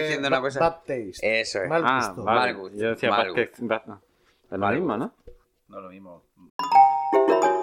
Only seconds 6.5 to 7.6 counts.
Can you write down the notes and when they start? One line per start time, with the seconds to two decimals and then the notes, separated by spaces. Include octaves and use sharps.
6.59 B5 D#6
6.72 G5 A#5
7.13 E4 G4 C5 E5
7.28 E4 F#4 A#4 C#5 E5 B5
7.42 F#4 C#5 G#5 D#6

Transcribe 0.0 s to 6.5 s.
diciendo una cosa. Bad taste. Eso es. Mal Ah, gusto. vale. Mal gusto, Yo decía mal Bad- no. Es lo Mal mismo, ¿no? No lo mismo.